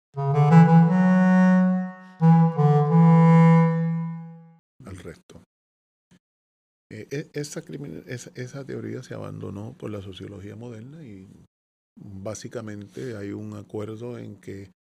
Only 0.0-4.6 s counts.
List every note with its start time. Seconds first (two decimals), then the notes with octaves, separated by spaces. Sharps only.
0.17 C#3
0.33 D3
0.50 E3
0.68 E3
0.85 F#3
2.22 E3
2.56 D3
2.89 E3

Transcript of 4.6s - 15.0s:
al resto. Eh, e- esa, esa teoría se abandonó por la sociología moderna y básicamente hay un acuerdo en que